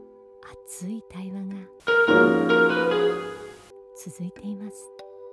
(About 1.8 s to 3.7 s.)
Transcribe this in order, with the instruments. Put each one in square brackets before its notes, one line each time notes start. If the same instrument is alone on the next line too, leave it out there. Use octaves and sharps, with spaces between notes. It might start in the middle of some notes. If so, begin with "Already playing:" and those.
[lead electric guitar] A#4
[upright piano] G#2 F3 A#3 C#4 F#4 [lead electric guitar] A#4
[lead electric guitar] A#4
B4
G#4